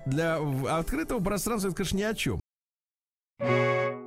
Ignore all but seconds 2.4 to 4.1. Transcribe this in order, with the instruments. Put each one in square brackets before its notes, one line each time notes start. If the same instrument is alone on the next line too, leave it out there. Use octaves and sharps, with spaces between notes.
[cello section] B2 F#4 G#4 [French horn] C#5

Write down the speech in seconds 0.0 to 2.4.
для открытого пространства, это, конечно, ни о чем,